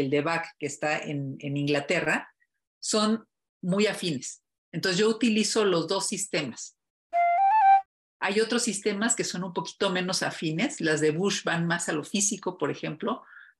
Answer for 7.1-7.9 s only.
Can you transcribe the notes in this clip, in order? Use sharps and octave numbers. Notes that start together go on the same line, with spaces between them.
F5
G5
A5
G5